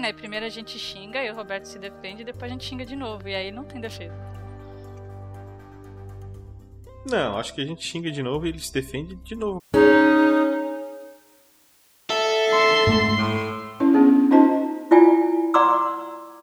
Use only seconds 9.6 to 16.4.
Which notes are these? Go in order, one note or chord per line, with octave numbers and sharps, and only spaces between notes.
C#4 D#4 G#4
A4 E5
C6
G#2 A3
A2
C#4 E4 C#5
B3 C#4 D4 G#4
C#4 D#4 F4 C5 D#5 A5
E4 F4 D5 G5 G#5
D5 F#5 A#5 C6 D6 E6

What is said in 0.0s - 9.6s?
né? Primeiro a gente xinga e o Roberto se defende, e depois a gente xinga de novo. E aí não tem defesa. Não, acho que a gente xinga de novo e ele se defende de novo